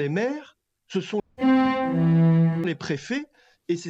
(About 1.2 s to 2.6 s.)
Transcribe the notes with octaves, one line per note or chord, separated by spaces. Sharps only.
C4
E3